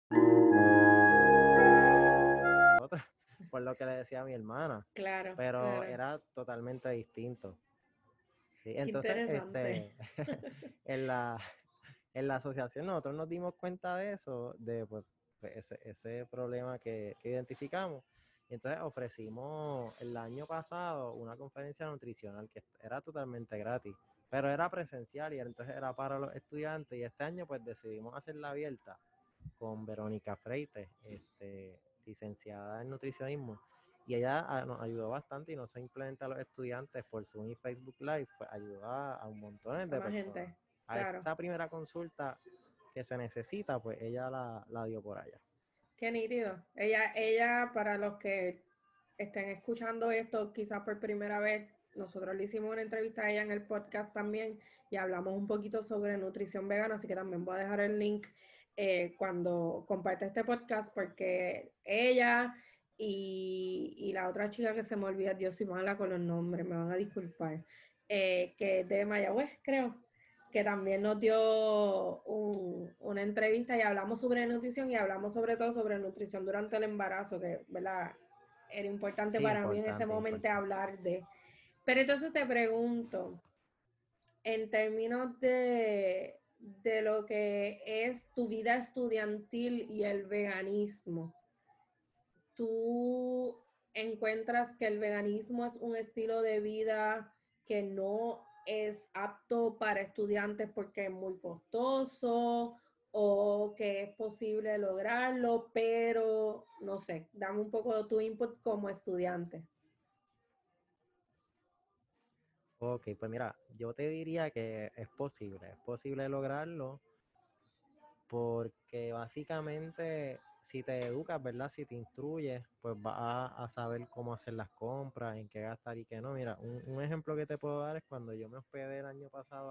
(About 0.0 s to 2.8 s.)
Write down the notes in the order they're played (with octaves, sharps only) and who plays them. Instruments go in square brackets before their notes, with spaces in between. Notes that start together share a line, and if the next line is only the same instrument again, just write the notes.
[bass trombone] A#2 [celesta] D#4 E4 F#4
[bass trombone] G#2 [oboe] G#5
[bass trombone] C#2 [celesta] A#4
[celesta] F4 B4 G5
[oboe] F5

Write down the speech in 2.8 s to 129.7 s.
otro, por lo que le decía a mi hermana. Claro. Pero era totalmente distinto. Sí, entonces, este, en la, en la asociación nosotros nos dimos cuenta de eso, de pues pues, ese, ese problema que, identificamos. Y entonces ofrecimos el año pasado una conferencia nutricional que era totalmente gratis, pero era presencial y entonces era para los estudiantes. Y este año pues decidimos hacerla abierta con Verónica Freites, este, licenciada en nutricionismo. Y ella ah, nos ayudó bastante y no simplemente a los estudiantes por Zoom y Facebook Live, pues ayudó a, un montón de personas. Gente, a esa primera consulta que se necesita, pues ella la, dio por allá. Qué nítido. Ella, ella, para los que estén escuchando esto quizás por primera vez, nosotros le hicimos una entrevista a ella en el podcast también y hablamos un poquito sobre nutrición vegana, así que también voy a dejar el link eh, cuando comparte este podcast porque ella y, la otra chica que se me olvida, Dios y mala con los nombres, me van a disculpar, eh, que es de Mayagüez, creo, que también nos dio una entrevista y hablamos sobre nutrición y hablamos sobre todo sobre nutrición durante el embarazo, que ¿verdad? era importante para mí en ese momento hablar de... Pero entonces te pregunto, en términos de, de lo que es tu vida estudiantil y el veganismo, ¿tú encuentras que el veganismo es un estilo de vida que no es apto para estudiantes porque es muy costoso o que es posible lograrlo, pero no sé, dame un poco de tu input como estudiante. Ok, pues mira, yo te diría que es posible, es posible lograrlo porque básicamente si te educas, ¿verdad? Si te instruyes, pues vas a, saber cómo hacer las compras, en qué gastar y qué no. Mira, un, ejemplo que te puedo dar es cuando yo me hospedé el año pasado